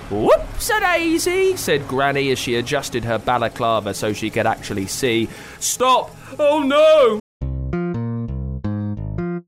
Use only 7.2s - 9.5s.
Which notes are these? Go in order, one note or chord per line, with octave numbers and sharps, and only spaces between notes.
C2
F3
A#2
C2
G#2
G#1
F3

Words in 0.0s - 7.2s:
Whoops a daisy, said Granny as she adjusted her balaclava so she could actually see. Stop! Oh no!